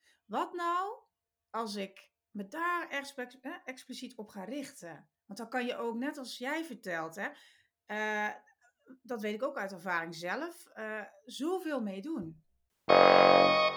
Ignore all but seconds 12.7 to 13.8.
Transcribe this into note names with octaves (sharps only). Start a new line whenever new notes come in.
F#1 D#5 C#6